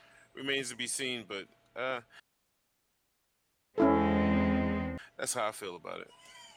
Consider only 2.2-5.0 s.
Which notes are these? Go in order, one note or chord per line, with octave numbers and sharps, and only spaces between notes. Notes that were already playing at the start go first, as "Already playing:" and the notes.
E2 G#3 C4 C#4 E4 A4